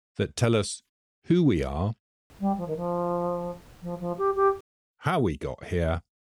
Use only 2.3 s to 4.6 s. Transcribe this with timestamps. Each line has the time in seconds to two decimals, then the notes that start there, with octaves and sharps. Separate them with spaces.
2.40 G3
2.58 F3
2.68 D#3
2.77 F3
3.82 F3
4.00 F3
4.18 G4
4.36 G4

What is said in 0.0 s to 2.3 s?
that tell us who we are,